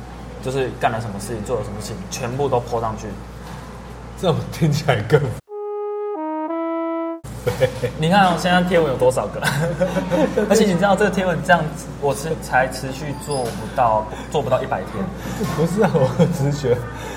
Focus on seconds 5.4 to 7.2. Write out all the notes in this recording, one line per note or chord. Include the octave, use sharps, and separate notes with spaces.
G#4
D#4
E4